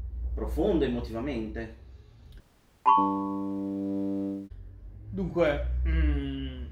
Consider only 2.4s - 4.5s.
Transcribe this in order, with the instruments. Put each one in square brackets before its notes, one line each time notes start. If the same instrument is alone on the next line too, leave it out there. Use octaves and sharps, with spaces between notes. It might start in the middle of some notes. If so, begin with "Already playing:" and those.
[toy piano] A5 B5 C#6
[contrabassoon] G2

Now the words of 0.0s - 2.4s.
profondo emotivamente?